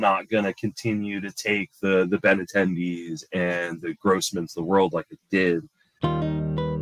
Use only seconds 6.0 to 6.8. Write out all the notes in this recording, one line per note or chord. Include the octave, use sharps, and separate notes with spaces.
D#2 D#3 G3 F4
D#4
B4